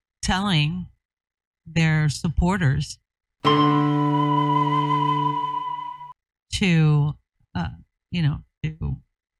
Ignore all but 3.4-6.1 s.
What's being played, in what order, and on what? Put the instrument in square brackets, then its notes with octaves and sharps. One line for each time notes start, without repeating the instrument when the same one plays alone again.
[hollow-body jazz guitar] D3 C6 [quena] B5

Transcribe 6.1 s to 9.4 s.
to, uh, you know, to